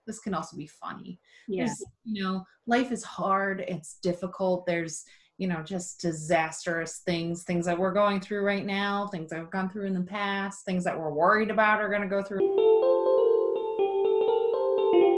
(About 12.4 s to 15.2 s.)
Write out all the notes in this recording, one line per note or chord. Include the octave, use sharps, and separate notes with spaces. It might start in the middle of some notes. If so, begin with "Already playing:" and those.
Already playing: F4 G4
A4
C5
C5
A#4
A4
G4
A4
A4
A#4
C5
A4
F4
G4